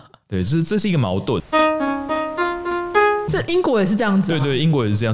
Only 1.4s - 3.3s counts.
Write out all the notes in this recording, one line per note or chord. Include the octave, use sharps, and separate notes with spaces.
D#4
C#4
D#4
F4
F4
G#4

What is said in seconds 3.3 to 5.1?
这英国也是这样子。对对，英国也是这样。